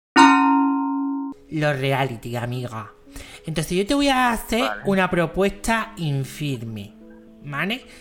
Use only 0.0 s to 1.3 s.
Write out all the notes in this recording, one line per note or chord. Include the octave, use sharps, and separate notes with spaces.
C#4 E4 A#5 C6 F6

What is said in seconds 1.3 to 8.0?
Los reality, amiga. Entonces yo te voy a hacer Vale. una propuesta infirme. ¿Vale?